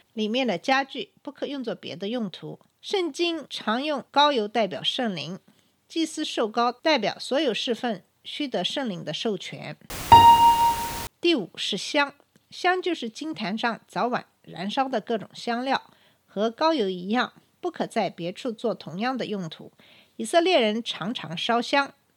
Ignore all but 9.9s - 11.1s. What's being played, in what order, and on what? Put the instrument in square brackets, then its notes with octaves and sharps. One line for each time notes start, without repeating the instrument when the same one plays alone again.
[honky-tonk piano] A#5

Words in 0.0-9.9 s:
里面的家具，不可用作别的用途。圣经常用膏油代表圣灵，祭司受膏代表所有侍奉须得圣灵的授权。